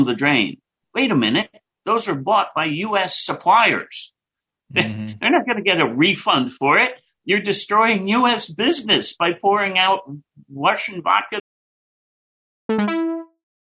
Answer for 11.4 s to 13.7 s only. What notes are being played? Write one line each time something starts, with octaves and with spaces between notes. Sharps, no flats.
A3
G#3
E4